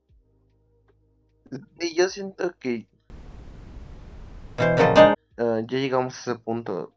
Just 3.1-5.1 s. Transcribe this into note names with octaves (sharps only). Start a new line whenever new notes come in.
B2 E3 C5
A#2 C#3 F3 F#3 A4 D#5
G#3 D4 D#4 C5 D5 D#5